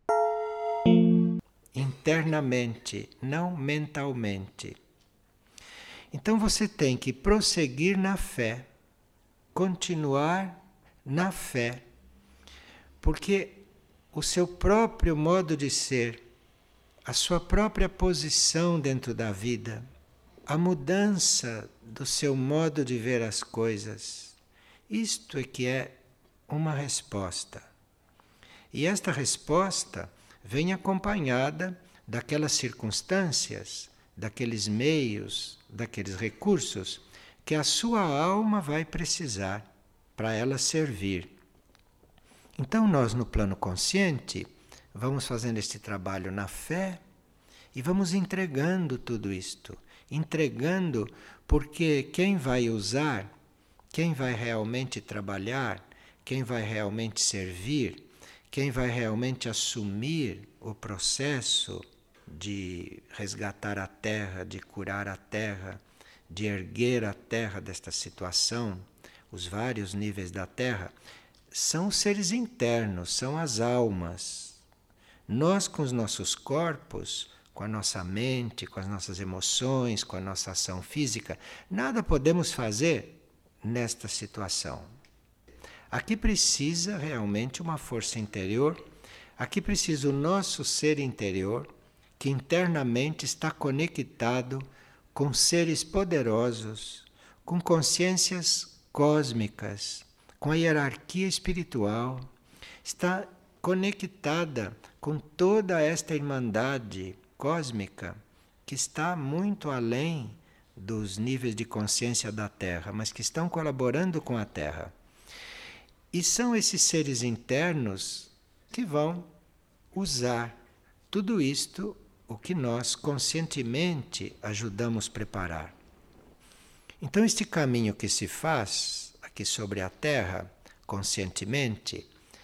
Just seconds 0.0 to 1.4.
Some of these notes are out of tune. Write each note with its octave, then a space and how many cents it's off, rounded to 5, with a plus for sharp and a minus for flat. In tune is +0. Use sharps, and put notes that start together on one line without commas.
A4 -40 F5 -30 A#5 +0
F3 +0 A3 +40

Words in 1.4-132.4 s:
internamente, não mentalmente. Então você tem que prosseguir na fé, continuar na fé, porque o seu próprio modo de ser, a sua própria posição dentro da vida, a mudança do seu modo de ver as coisas. Isto é que é uma resposta. E esta resposta vem acompanhada daquelas circunstâncias, daqueles meios, daqueles recursos que a sua alma vai precisar para ela servir. Então, nós no plano consciente vamos fazendo este trabalho na fé e vamos entregando tudo isto. Entregando, porque quem vai usar, quem vai realmente trabalhar, quem vai realmente servir, quem vai realmente assumir o processo de resgatar a terra, de curar a terra, de erguer a terra desta situação, os vários níveis da terra, são seres internos, são as almas. Nós, com os nossos corpos, com a nossa mente, com as nossas emoções, com a nossa ação física, nada podemos fazer nesta situação. Aqui precisa realmente uma força interior, aqui precisa o nosso ser interior, que internamente está conectado com seres poderosos, com consciências cósmicas, com a hierarquia espiritual, está conectada com toda esta irmandade cósmica que está muito além dos níveis de consciência da Terra, mas que estão colaborando com a Terra. E são esses seres internos que vão usar tudo isto, o que nós conscientemente ajudamos preparar. Então, este caminho que se faz aqui sobre a Terra, conscientemente,